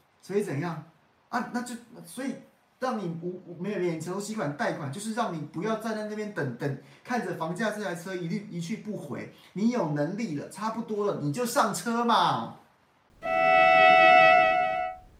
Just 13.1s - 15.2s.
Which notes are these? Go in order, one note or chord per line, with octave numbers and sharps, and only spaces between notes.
E5 F#5